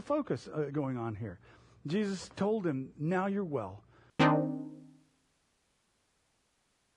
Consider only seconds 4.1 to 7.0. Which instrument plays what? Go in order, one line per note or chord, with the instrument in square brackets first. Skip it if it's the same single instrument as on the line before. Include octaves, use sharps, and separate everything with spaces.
[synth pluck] D#3 C4 D4 D#4